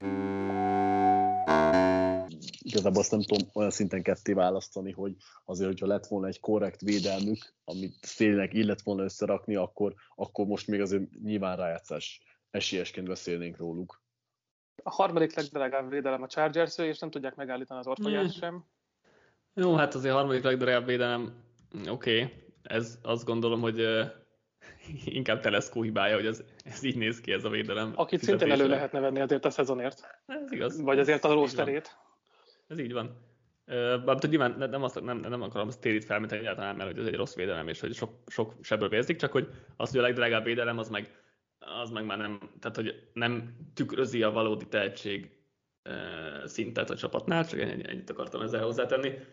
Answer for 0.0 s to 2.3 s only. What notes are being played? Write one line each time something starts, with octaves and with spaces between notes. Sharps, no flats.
G2 C#4
F4
F#5
D#2 E5
F#2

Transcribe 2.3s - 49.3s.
igazából azt nem tudom olyan szinten ketté választani, hogy azért, hogyha lett volna egy korrekt védelmük, amit Stélinek illet volna összerakni, akkor, akkor most még azért nyilván rájátszás esélyesként beszélnénk róluk a harmadik legdrágább védelem a chargers és nem tudják megállítani az orfolyát mm. sem. Jó, hát azért a harmadik legdrágább védelem, oké, okay. ez azt gondolom, hogy uh, inkább Teleszkó hibája, hogy ez, ez így néz ki ez a védelem. Akit szintén elő lehetne venni azért a szezonért. Ez igaz. Vagy azért a rosterét. Ez így van. Uh, nyilván nem, azt, nem, nem akarom azt térit felmíteni egyáltalán, mert hogy ez egy rossz védelem, és hogy sok, sok sebből vérzik, csak hogy az, hogy a legdrágább védelem, az meg az meg már nem, tehát hogy nem tükrözi a valódi tehetség szintet a csapatnál, csak ennyit, ennyit akartam ezzel hozzátenni.